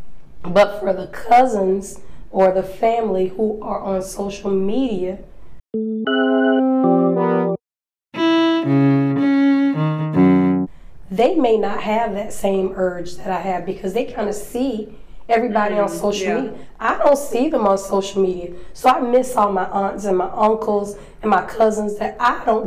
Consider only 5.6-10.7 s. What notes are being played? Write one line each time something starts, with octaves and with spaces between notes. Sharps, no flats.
A3
C4 G#4 E5 F#6
F3 G4 D5
B3 A#4
E4
C#3
C#4
D#3
F#2